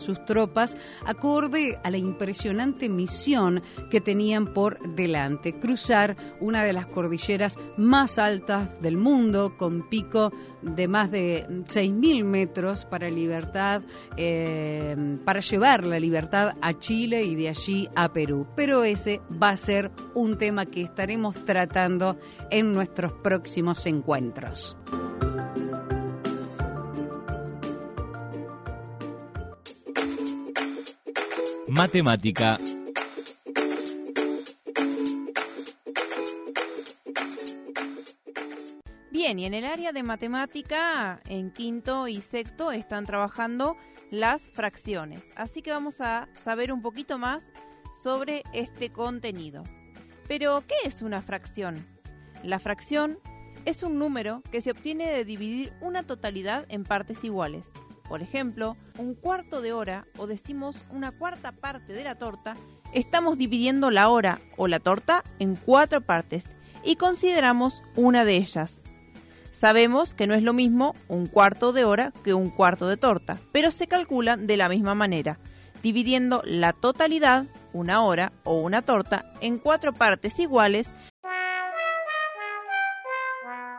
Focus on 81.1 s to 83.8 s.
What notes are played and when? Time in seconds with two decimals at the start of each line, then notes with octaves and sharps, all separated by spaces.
81.24 F#4
81.72 E5
82.06 D#5
82.37 G#4
82.67 G5
83.05 C5
83.43 B3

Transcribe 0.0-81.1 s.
sus tropas acorde a la impresionante misión que tenían por delante, cruzar una de las cordilleras más altas del mundo con pico de más de 6.000 metros para libertad, eh, para llevar la libertad a Chile y de allí a Perú. Pero ese va a ser un tema que estaremos tratando en nuestros próximos encuentros. Matemática Y en el área de matemática, en quinto y sexto están trabajando las fracciones. Así que vamos a saber un poquito más sobre este contenido. Pero, ¿qué es una fracción? La fracción es un número que se obtiene de dividir una totalidad en partes iguales. Por ejemplo, un cuarto de hora o decimos una cuarta parte de la torta, estamos dividiendo la hora o la torta en cuatro partes y consideramos una de ellas. Sabemos que no es lo mismo un cuarto de hora que un cuarto de torta, pero se calculan de la misma manera, dividiendo la totalidad, una hora o una torta, en cuatro partes iguales